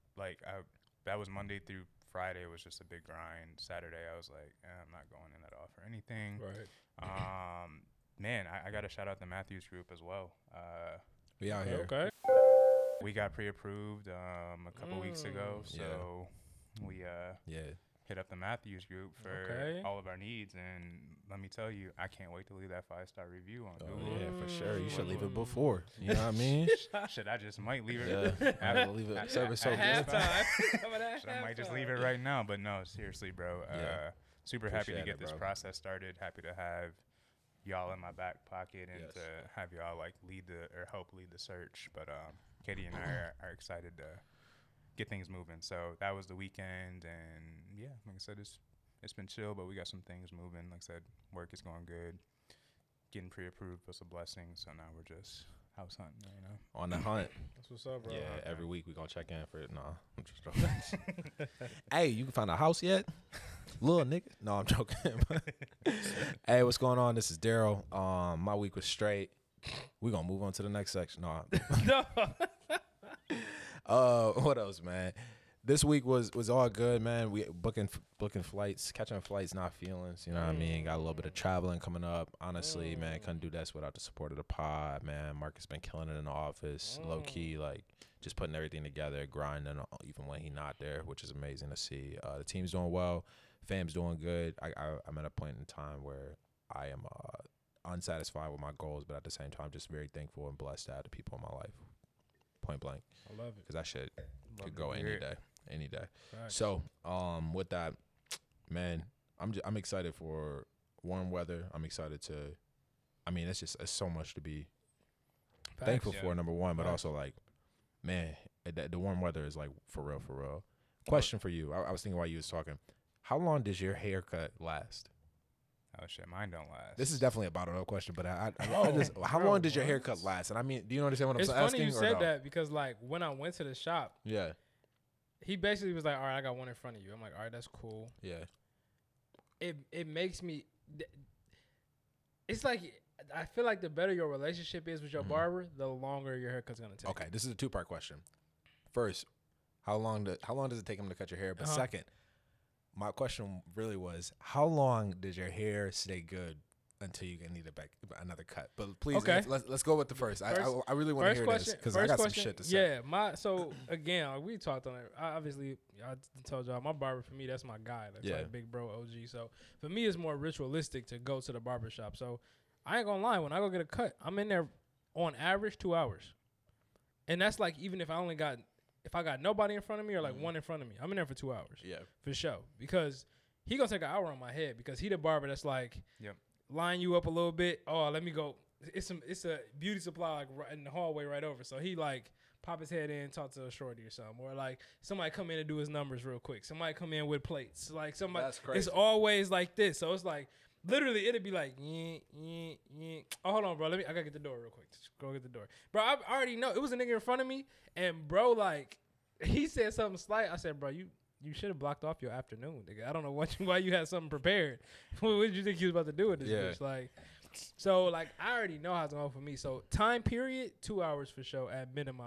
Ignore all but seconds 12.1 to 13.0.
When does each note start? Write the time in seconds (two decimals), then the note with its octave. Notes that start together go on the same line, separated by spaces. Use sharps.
12.24 G5
12.28 C5
12.32 B4
12.36 D5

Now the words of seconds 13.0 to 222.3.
we got pre-approved um, a couple weeks ago, Mm. Yeah. so we uh, Yeah. hit up the Matthews group for Okay. all of our needs. And let me tell you, I can't wait to leave that five-star review on Oh, Google. yeah, for sure. You should leave it Mm. before. You know what I mean? Shit, I just might leave it. Yeah. I After- leave it. Service so good. halftime. Coming I might just leave it right now. But no, seriously, bro. Uh, Yeah. super happy to get it, this process started. Happy to have y'all in my back pocket and Yes. to have y'all like lead the or help lead the search. But um, Katie and I are, are excited to get things moving. So that was the weekend, and yeah, like I said, it's it's been chill, but we got some things moving. Like I said, work is going good. Getting pre-approved was a blessing. So now we're just house hunting, you know. On the hunt. That's what's up, bro. Yeah, every week we gonna check in for it. No, I'm just joking. hey, you can find a house yet, little nigga? No, I'm joking. hey, what's going on? This is Daryl. Um, my week was straight. We gonna move on to the next section. No, no. uh, what else, man? This week was was all good, man. We booking booking flights, catching flights, not feelings. You know what I mean? Got a little bit of traveling coming up. Honestly, man, couldn't do this without the support of the pod, man. Marcus been killing it in the office, low key, like just putting everything together, grinding even when he not there, which is amazing to see. Uh, the team's doing well, fam's doing good. I, I I'm at a point in time where I am uh, unsatisfied with my goals, but at the same time, just very thankful and blessed to have the people in my life. Point blank I love it. because that shit Love could go any day, any day. Facts. So, um, with that, man, I'm just, I'm excited for warm weather. I'm excited to. I mean, it's just it's so much to be thankful yeah. for. Number one, but Facts. also like, man, the, the warm weather is like for real, for real. Question for you. I, I was thinking while you was talking. How long does your haircut last? Oh shit, mine don't last. This is definitely a bottled up question, but I, I, I Oh, just, how bro, long does your what? haircut last? And I mean, do you understand what I'm It's asking? funny you said no? that because like when I went to the shop, Yeah, he basically was like, "All right, I got one in front of you." I'm like, "All right, that's cool." yeah. It it makes me. It's like I feel like the better your relationship is with your barber, the longer your haircut's gonna take. Mm-hmm. Okay, this is a two part question. First, how long do, how long does it take him to cut your hair? But Uh-huh. second, my question really was how long does your hair stay good until you need a back another cut? But please, Okay. let's, let's let's go with the first. I, I, I really want to hear question, this because I first got question, some shit to say. Yeah, my so again, like, we talked on it. I, obviously, I told y'all my barber for me that's my guy. That's Yeah. like big bro OG. So for me, it's more ritualistic to go to the barber shop. So I ain't gonna lie, when I go get a cut, I'm in there on average two hours, and that's like even if I only got if I got nobody in front of me or like one in front of me, I'm in there for two hours Mm-hmm. Yeah, for sure because he gonna take an hour on my head because he the barber that's like Yep. line you up a little bit. Oh, let me go. It's some. It's a beauty supply like right in the hallway right over. So he like pop his head in, talk to a shorty or something, or like somebody come in and do his numbers real quick. Somebody come in with plates. Like somebody. That's crazy. It's always like this. So it's like literally it'd be like yeah, yeah, yeah. Oh, hold on, bro. Let me. I gotta get the door real quick. Just go get the door, bro. I already know it was a nigga in front of me, and bro, like he said something slight. I said, bro, you. You should have blocked off your afternoon, nigga. I don't know what you, why you had something prepared. what did you think you was about to do with this Yeah. bitch? Like, so like I already know how it's going to go for me. So time period, two hours for sure at minimum.